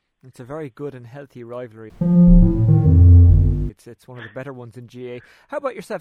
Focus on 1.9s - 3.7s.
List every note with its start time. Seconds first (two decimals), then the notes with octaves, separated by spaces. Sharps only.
2.01 F3
2.27 D#1
2.42 A2
2.68 D#3
2.85 F2
3.28 G1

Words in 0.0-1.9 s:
It's a very good and healthy rivalry.